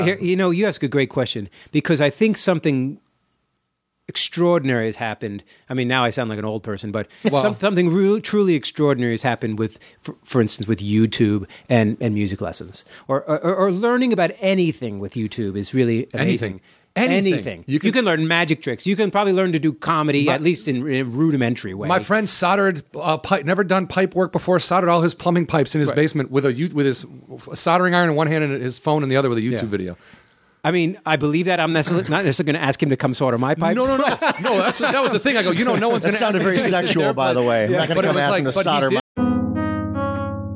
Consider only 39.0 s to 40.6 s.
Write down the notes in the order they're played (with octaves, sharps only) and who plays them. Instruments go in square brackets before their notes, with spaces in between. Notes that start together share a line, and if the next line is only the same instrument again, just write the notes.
[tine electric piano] F2 G#2 [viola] B3
[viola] D#4
C#4